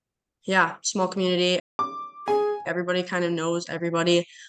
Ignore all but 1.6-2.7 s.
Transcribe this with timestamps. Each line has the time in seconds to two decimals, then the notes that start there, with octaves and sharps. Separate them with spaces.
1.79 D6
2.28 G#4 G#5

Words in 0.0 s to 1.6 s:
yeah, small community.